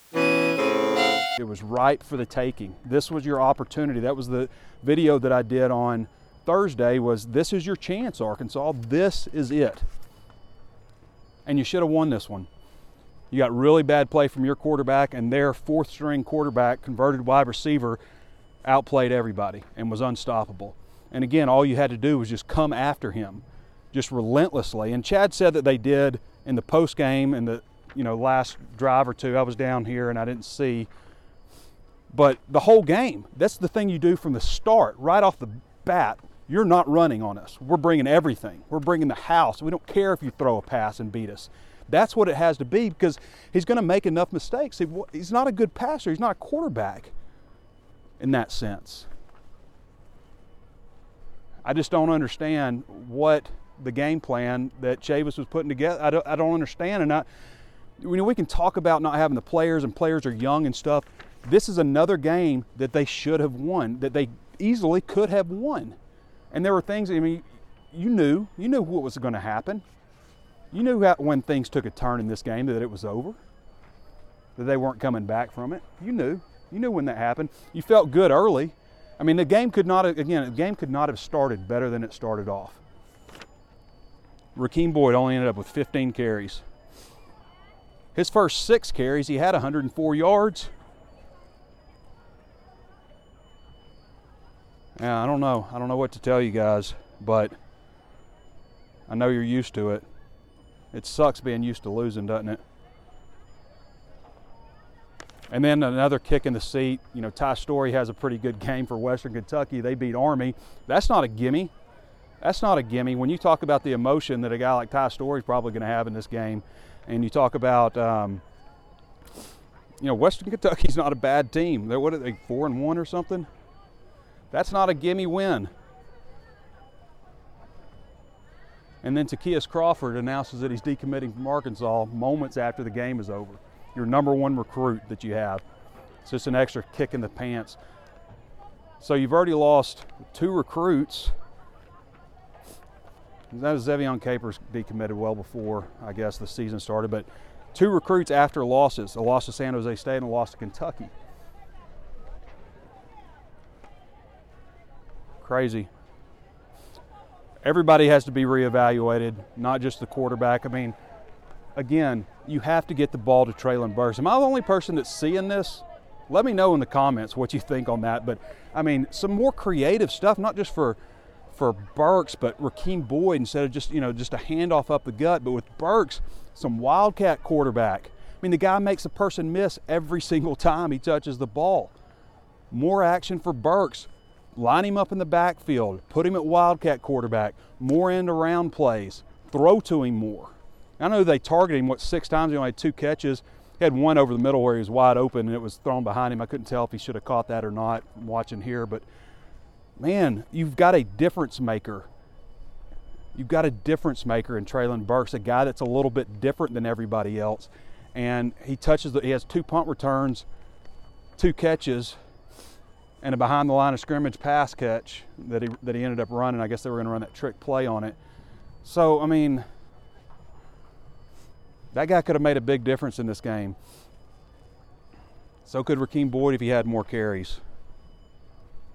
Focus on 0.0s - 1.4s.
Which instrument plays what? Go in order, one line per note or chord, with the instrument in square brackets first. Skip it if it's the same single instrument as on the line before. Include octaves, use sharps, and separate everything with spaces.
[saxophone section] B2 E3 [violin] C#4 D#7
[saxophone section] A2 C#3 C4
[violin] F5 F#5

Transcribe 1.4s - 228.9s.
It was ripe for the taking. This was your opportunity. That was the video that I did on Thursday was this is your chance, Arkansas. This is it. And you should have won this one. You got really bad play from your quarterback, and their fourth string quarterback, converted wide receiver, outplayed everybody and was unstoppable. And again, all you had to do was just come after him, just relentlessly. And Chad said that they did in the post game and the you know, last drive or two, I was down here and I didn't see. But the whole game, that's the thing you do from the start, right off the bat. You're not running on us. We're bringing everything. We're bringing the house. We don't care if you throw a pass and beat us. That's what it has to be because he's going to make enough mistakes. He's not a good passer. He's not a quarterback in that sense. I just don't understand what the game plan that Chavis was putting together. I don't, I don't understand, and I, you know, we can talk about not having the players and players are young and stuff. This is another game that they should have won, that they easily could have won. And there were things, I mean, you knew, you knew what was going to happen. You knew how, when things took a turn in this game that it was over, that they weren't coming back from it. You knew. You knew when that happened. You felt good early. I mean, the game could not, have, again, the game could not have started better than it started off. Rakeem Boyd only ended up with 15 carries. His first six carries, he had 104 yards. Yeah, I don't know. I don't know what to tell you guys, but I know you're used to it. It sucks being used to losing, doesn't it? And then another kick in the seat. You know, Ty Storey has a pretty good game for Western Kentucky. They beat Army. That's not a gimme. That's not a gimme. When you talk about the emotion that a guy like Ty Storey is probably going to have in this game, and you talk about, um, you know, Western Kentucky's not a bad team. They're what are they, four and one or something? That's not a gimme win. And then Ty'Kieast Crawford announces that he's decommitting from Arkansas moments after the game is over. Your number one recruit that you have. It's just an extra kick in the pants. So you've already lost two recruits that was Zevion Capers decommitted well before, I guess, the season started. But two recruits after losses a loss to San Jose State and a loss to Kentucky. Crazy. Everybody has to be reevaluated, not just the quarterback. I mean, again, you have to get the ball to Treylon Burks. Am I the only person that's seeing this? Let me know in the comments what you think on that. But I mean, some more creative stuff, not just for for Burks, but Rakeem Boyd instead of just you know just a handoff up the gut, but with Burks, some wildcat quarterback. I mean, the guy makes a person miss every single time he touches the ball. More action for Burks. Line him up in the backfield. Put him at wildcat quarterback. More end around plays. Throw to him more. I know they targeted him what six times. He only had two catches. He had one over the middle where he was wide open and it was thrown behind him. I couldn't tell if he should have caught that or not watching here, but man, you've got a difference maker. You've got a difference maker in Treylon Burks, a guy that's a little bit different than everybody else. And he touches the, he has two punt returns, two catches, and a behind the line of scrimmage pass catch that he that he ended up running. I guess they were going to run that trick play on it. So I mean, that guy could have made a big difference in this game. So could Rakeem Boyd if he had more carries.